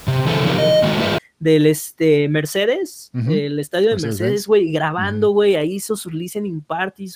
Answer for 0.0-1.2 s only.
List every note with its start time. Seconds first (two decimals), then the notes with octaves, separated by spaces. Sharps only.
0.08 C3
0.27 D3 E3 E4 G#4 A4
0.46 C#3 F3 D#4 F4 G4 A#4
0.58 D#5
0.83 D#3 G#3 A3 F#4
1.00 F4 G#4 B4 E5